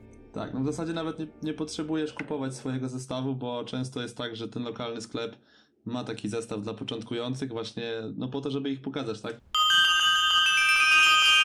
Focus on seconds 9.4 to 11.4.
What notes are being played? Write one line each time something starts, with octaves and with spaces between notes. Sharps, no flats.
D#6 G7
G6 F#7
D#6 F7
G6 F#7
G6 G7
D#6 F#7
G6 E7
D7
G6
D7
D#6 D#7
D#6 F7
G7
D#6
G7
D#6 F7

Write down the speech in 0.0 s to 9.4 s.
Tak, no w zasadzie nawet nie, nie potrzebujesz kupować swojego zestawu, bo często jest tak, że ten lokalny sklep ma taki zestaw dla początkujących właśnie, no po to, żeby ich pokazać, tak?